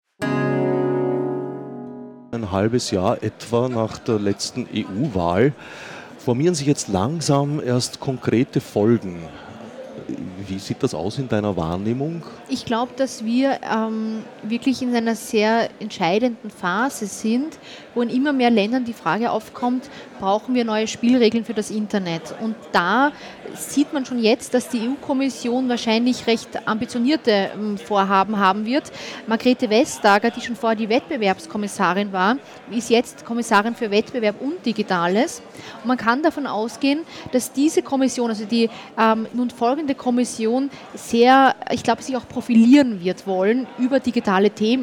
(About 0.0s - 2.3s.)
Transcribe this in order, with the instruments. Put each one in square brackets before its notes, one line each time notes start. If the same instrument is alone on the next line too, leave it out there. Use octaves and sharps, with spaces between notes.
[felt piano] C#3 [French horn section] F#3 D4 [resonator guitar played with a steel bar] G#3 [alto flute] B3